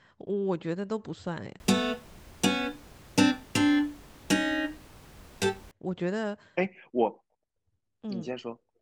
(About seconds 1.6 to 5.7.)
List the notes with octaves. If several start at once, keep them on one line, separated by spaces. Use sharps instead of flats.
A3 B3
B3 C#4
C4 D4
C4 D4
C#4 D#4
G4 A4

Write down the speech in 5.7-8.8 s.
我觉得，哎，我，你先说。